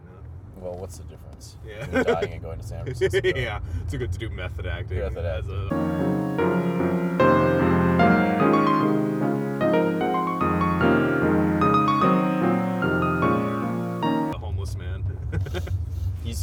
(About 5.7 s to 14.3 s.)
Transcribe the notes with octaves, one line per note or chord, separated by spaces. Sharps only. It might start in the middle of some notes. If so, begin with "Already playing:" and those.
Already playing: F2 D#3 A#3 C#4 C#5
C#3 F#3 C4 D#4
F#2 C#3 F3 A#4
F#2 F3 C4
F2 C3 D#3 A#3 C#4 C5
F2 C3 F3 G#3 C4
G#2 F#3 A#3 F5
D#3 G#3 C#4 F4 D#6
C#6
C6
C3 D#3 G#3
C#3 G#3 C#4 F4
G#2 F3 C4 D#4 D#5
A#4
G#2 F3 G#3 C4 F#5
C6
C#6
F2 D#3 G#3 D#6
C#6
C3 D#3 A#3 C#4 F4 F6
F2 D#3 G#3
C#3 G#3 D#4 D#6
D#6
C#6
D#3 F#3 C4 D#6
A#2 F#3 C4 F4
F2 C3 D#3 F6
D#6
A#2 G#3 C#4 C#6
A#2 F3 A#3
D#3 A#3 C#4 A#5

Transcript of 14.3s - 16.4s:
a, homeless man. He's